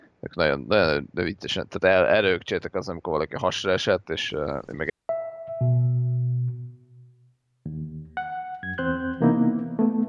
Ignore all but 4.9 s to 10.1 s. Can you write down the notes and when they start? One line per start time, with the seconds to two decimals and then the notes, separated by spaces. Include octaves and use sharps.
5.09 E5
5.61 B2
7.66 D#2
8.17 F#5
8.63 F#2 G#6
8.78 E2 C4 C5 F#6 G6
9.21 C3 E3 A#3 B3 D#4 E4
9.79 A3 B3